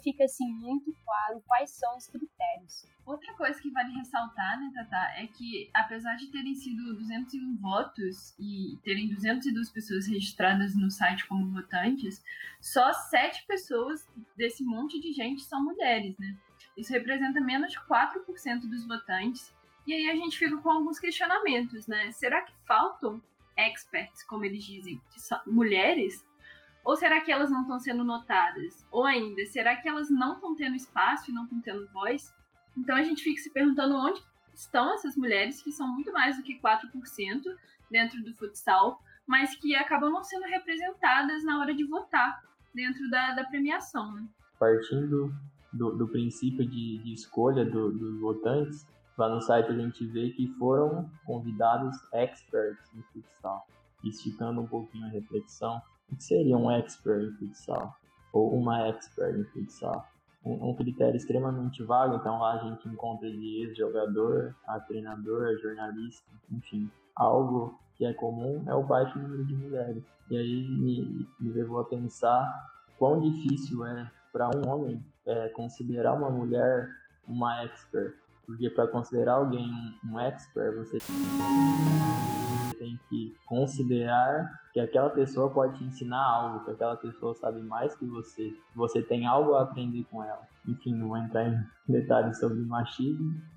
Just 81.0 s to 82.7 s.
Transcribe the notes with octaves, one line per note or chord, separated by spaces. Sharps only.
C#4
C#4
C#4 A#5
D#3
D#3
D#4 G#5
B2
B2
B2
B2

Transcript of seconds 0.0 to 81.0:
fica assim muito claro quais são os critérios. Outra coisa que vale ressaltar, né, Tata, é que apesar de terem sido 201 votos e terem 202 pessoas registradas no site como votantes, só 7 pessoas desse monte de gente são mulheres, né? Isso representa menos de 4% dos votantes. E aí a gente fica com alguns questionamentos, né? Será que faltam experts, como eles dizem, mulheres ou será que elas não estão sendo notadas? Ou ainda, será que elas não estão tendo espaço e não estão tendo voz? Então a gente fica se perguntando onde estão essas mulheres, que são muito mais do que 4% dentro do futsal, mas que acabam não sendo representadas na hora de votar dentro da, da premiação. Né? Partindo do, do princípio de, de escolha do, dos votantes, lá no site a gente vê que foram convidados experts em futsal. Esticando um pouquinho a reflexão, o que seria um expert em futsal? Ou uma expert em futsal? Um, um critério extremamente vago, então lá a gente encontra de ex-jogador, a treinador, a jornalista, enfim. Algo que é comum é o baixo número de mulheres. E aí me, me levou a pensar quão difícil é para um homem é, considerar uma mulher uma expert. Porque para considerar alguém um expert, você